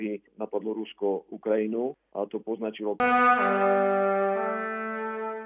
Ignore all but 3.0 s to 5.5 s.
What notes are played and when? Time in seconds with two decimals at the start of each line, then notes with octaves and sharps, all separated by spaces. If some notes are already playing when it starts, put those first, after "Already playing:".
Already playing: B3
3.40 G3
4.36 A3